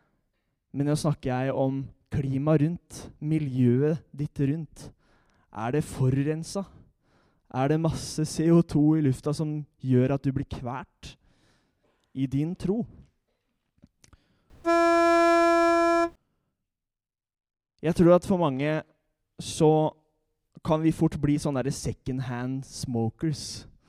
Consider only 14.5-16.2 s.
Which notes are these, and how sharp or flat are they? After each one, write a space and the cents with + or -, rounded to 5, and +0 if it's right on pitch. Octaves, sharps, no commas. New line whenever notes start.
E4 +45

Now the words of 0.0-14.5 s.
Men nå snakker jeg om klimaet rundt, miljøet ditt rundt. Er det forurensa? Er det masse CO2 i lufta som gjør at du blir kvært i din tro?